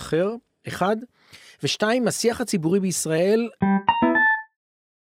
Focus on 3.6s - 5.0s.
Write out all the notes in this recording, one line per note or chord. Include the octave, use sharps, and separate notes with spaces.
G3
A#5
B3 E4
A5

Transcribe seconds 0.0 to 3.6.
אחר, אחד. ושתיים, השיח הציבורי בישראל,